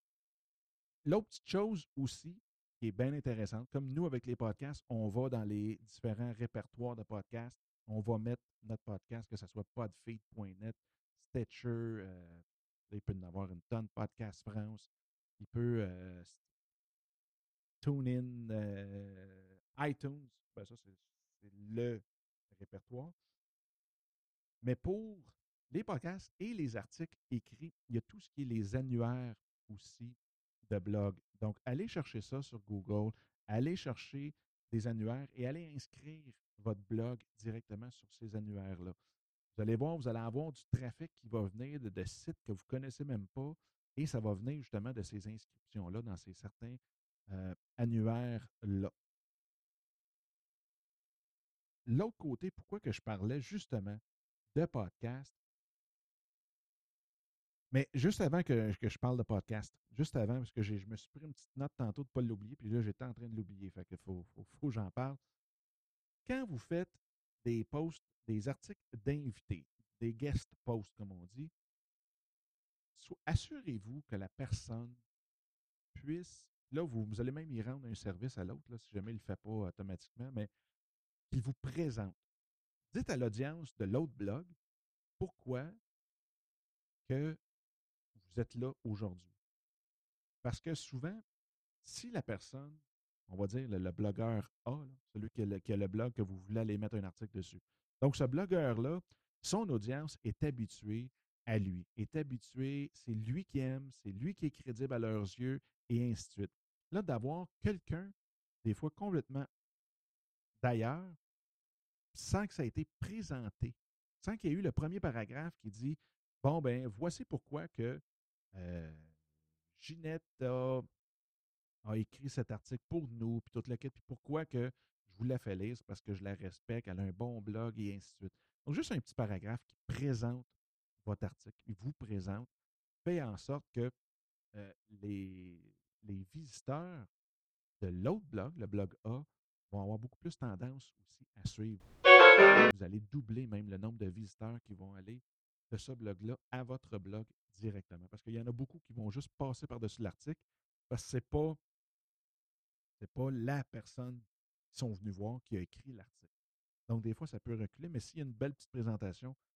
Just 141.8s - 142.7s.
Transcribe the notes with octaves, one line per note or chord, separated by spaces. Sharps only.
F4 F#4 B4 C#5
E4 F4 A4 A#4 C5 C#5
C3 D#3 G3
G#2 B2 A3